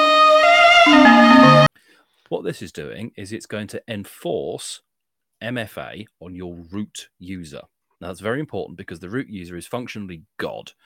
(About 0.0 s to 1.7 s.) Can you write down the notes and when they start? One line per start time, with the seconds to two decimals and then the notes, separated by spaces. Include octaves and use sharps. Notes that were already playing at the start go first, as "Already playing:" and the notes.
Already playing: D4 D#5
0.43 F5
0.86 D4
0.92 C4 D#5
1.05 A#3
1.17 A#3
1.30 C4
1.43 D3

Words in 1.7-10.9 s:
What this is doing is it's going to enforce MFA on your root user. Now, that's very important because the root user is functionally God.